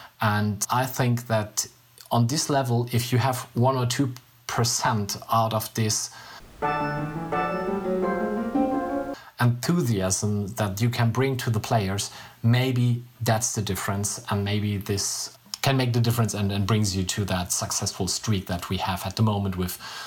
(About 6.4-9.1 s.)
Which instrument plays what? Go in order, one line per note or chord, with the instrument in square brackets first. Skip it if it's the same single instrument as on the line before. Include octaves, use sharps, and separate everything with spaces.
[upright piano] D#3 [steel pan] A4 D5 F#5 A5
[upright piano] D3
D#3
E3
[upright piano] F3 [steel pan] A4 D5 F#5 A5
[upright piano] F#3
G3
F#3
[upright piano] G3 [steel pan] F4 A4 C5
[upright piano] G#3
A#3
C4
[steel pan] F4 A4 C5
[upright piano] C#4